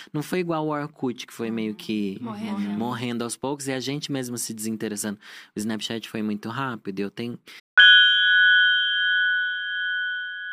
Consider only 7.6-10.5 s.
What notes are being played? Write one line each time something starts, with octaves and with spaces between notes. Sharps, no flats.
F#6 G#6 G7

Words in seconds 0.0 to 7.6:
Não foi igual o Orkut, que foi meio que Morrendo. morrendo aos poucos e a gente mesmo se desinteressando. O Snapchat foi muito rápido e eu tenho.